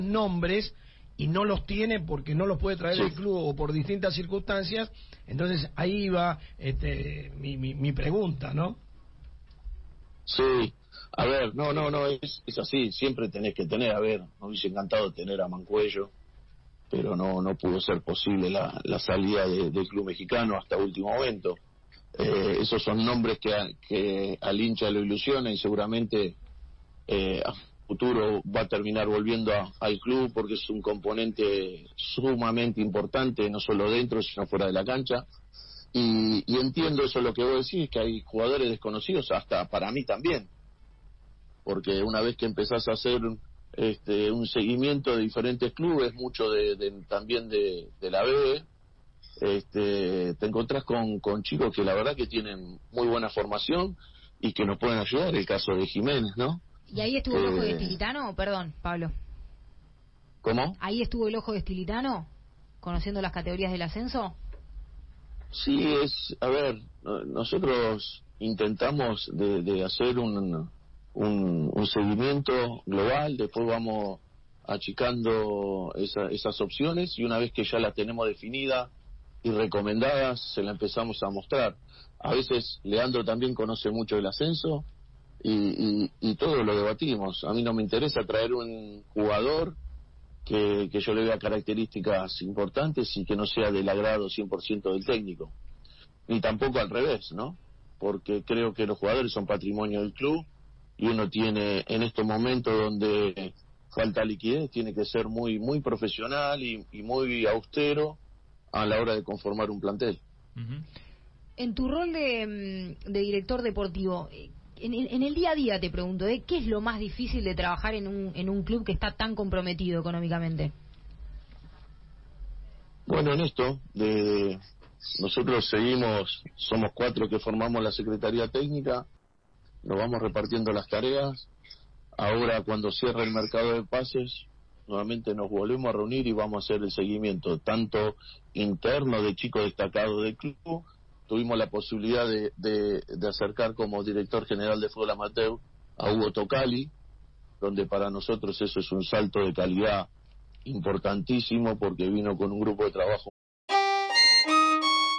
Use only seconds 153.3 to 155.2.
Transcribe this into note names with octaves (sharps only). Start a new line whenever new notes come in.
G4
A#5 C7
D#4 D#6
C#6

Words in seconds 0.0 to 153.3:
nombres y no los tiene porque no los puede traer el club o por distintas circunstancias, entonces ahí va este, mi, mi, mi pregunta, ¿no? Sí, a ver, no, no, no, es, es así, siempre tenés que tener, a ver, me hubiese encantado tener a Mancuello, pero no no pudo ser posible la, la salida de- del club mexicano hasta último momento. Eh, esos son nombres que, a- que al hincha lo ilusionan y seguramente eh, a futuro va a terminar volviendo a- al club porque es un componente sumamente importante, no solo dentro, sino fuera de la cancha. Y, y entiendo eso lo que vos decís, que hay jugadores desconocidos, hasta para mí también. Porque una vez que empezás a hacer este, un seguimiento de diferentes clubes, mucho de, de- también de, de la B, este, te encontrás con, con chicos que la verdad que tienen muy buena formación y que nos pueden ayudar, el caso de Jiménez, ¿no? ¿Y ahí estuvo el ojo de Eh, Estilitano? Perdón, Pablo. ¿Cómo? ¿Ahí estuvo el ojo de Estilitano? ¿Conociendo las categorías del ascenso? Sí, es, a ver, no- nosotros intentamos de, de hacer un, un, un seguimiento global, después vamos achicando esa- esas opciones y una vez que ya las tenemos definidas y recomendadas, se la empezamos a mostrar. A veces Leandro también conoce mucho el ascenso y, y, y todo lo debatimos. A mí no me interesa traer un jugador que, que yo le vea características importantes y que no sea del agrado 100% del técnico. Ni tampoco al revés, ¿no? Porque creo que los jugadores son patrimonio del club y uno tiene en estos momentos donde falta liquidez, tiene que ser muy muy profesional y, y muy austero a la hora de conformar un plantel. En tu rol de, mm, de director deportivo, eh, en, el- día a día te pregunto, ¿eh? ¿qué es lo más difícil de trabajar en un, en un club que está tan comprometido económicamente? Bueno, en esto, de, nosotros seguimos, somos cuatro que formamos la Secretaría Técnica, nos vamos repartiendo las tareas. Ahora, cuando cierra el mercado de pases, nuevamente nos volvemos a reunir y vamos a hacer el seguimiento, tanto interno de chicos destacados del club. Tuvimos la posibilidad de, de, acercar como director general de fútbol amateur a Hugo Tocali, donde para nosotros eso es un salto de calidad importantísimo porque vino con un grupo de trabajo